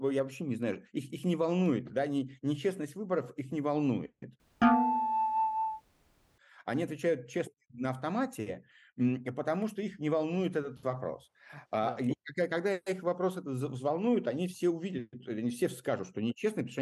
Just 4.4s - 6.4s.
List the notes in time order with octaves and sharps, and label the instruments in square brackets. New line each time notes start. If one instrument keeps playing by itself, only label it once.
[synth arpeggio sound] A#3 B3 [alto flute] A5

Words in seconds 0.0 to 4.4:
я вообще не знаю, их, их не волнует, да, не, нечестность выборов их не волнует.